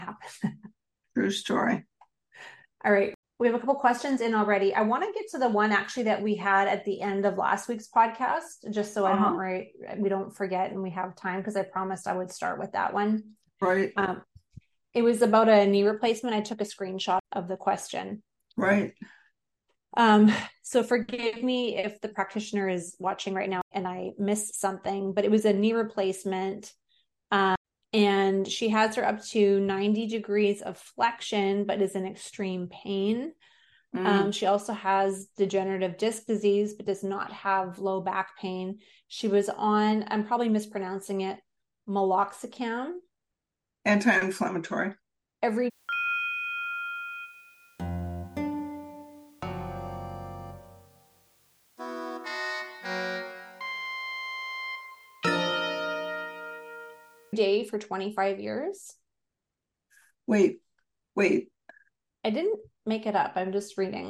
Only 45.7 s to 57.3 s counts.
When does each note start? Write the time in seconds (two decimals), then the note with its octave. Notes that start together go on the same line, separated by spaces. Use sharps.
45.89 F6 D#7
47.80 F2
48.37 D4
49.42 F#1 F3 F#3 A#3 C4 D5
51.79 B3 E4 F#4
52.25 F#4 D#5 A5 C6
52.84 F#3 A#3 B4 G5
53.61 C6
55.25 F3 D4 A#4 D#5 E6 A6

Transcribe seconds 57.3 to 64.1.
day for 25 years. Wait, wait. I didn't make it up. I'm just reading